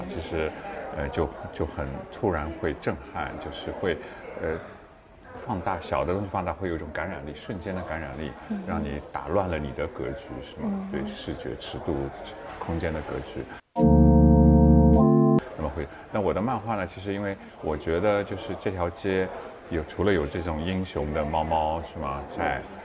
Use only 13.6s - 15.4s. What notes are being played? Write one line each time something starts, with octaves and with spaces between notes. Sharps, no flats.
D2 D3 F3 A#3 D#4
D3 A3 C4 F4